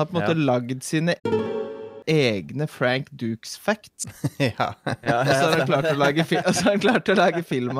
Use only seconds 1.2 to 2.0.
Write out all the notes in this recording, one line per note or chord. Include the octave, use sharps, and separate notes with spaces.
A#4
A4
C#5
G4